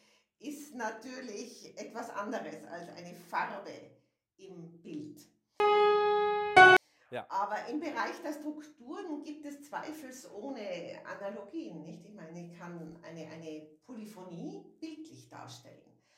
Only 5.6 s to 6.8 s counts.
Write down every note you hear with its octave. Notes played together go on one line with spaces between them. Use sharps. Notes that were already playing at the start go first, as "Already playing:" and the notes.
Already playing: G#4 G#5
F#4 F#5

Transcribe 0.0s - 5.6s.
ist natürlich etwas anderes als eine Farbe im Bild.